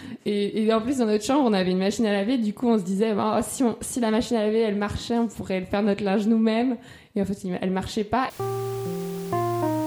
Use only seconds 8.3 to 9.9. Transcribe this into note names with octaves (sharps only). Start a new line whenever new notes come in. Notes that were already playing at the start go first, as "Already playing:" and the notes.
A#2 G4
F3
A#2 F4
D#4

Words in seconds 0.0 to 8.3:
Et, en plus, dans notre chambre, on avait une machine à laver. Du coup, on se disait, oh, si, la machine à laver, elle marchait, on pourrait faire notre linge nous-mêmes. Et en fait, elle marchait pas.